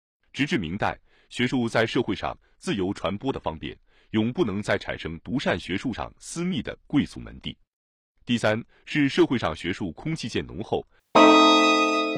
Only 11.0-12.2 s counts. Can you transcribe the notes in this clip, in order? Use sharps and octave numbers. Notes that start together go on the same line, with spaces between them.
A3 C4 D#4 E5 D#6